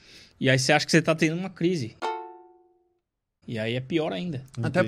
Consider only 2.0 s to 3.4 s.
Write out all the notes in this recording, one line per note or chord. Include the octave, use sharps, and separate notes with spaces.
F4 F#4 A4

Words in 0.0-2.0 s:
e aí você acha que você tá tendo uma crise.